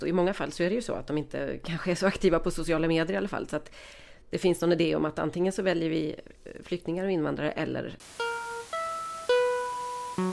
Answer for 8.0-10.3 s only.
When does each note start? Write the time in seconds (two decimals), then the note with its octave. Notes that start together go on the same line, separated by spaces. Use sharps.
8.20 A#4
8.73 E5
9.29 B4
10.18 F#3